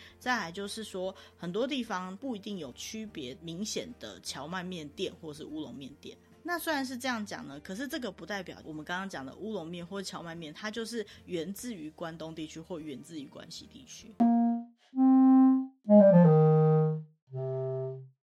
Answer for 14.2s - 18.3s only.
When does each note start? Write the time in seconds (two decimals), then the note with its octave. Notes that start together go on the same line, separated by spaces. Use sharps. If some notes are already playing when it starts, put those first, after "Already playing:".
Already playing: A#3
14.95 C4
15.89 G#3
16.01 G3
16.13 F3
16.24 D#3
17.30 C3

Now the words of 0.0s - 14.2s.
再来就是说，很多地方不一定有区别明显的荞麦面店或是乌龙面店。那虽然是这样讲呢，可是这个不代表我们刚刚讲的乌龙面或荞麦面，它就是源自于关东地区或源自于关西地区。